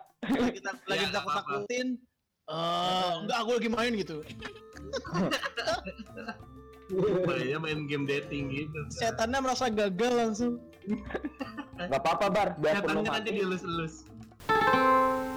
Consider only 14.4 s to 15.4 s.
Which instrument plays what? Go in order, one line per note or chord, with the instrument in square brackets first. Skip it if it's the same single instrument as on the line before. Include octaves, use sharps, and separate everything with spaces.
[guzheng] A4
G#4
A4
C5
C4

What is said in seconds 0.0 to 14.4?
lagi tak- lagi Ya, nggak takut takutin eh enggak aku lagi main gitu Bayangnya main game dating gitu setannya merasa gagal langsung Nggak apa-apa bar. Biarpun lu setannya kan mati, jadi elus-elus